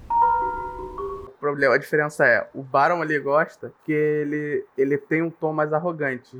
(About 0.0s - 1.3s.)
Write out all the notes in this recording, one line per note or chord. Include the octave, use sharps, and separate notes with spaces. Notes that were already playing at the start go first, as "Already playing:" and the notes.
A#5
B4 B5
F#4
F#4
F#4
G4 C#6